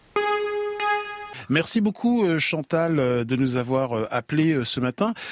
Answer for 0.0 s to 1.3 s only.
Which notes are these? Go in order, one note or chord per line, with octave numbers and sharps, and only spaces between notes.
G#4
G#4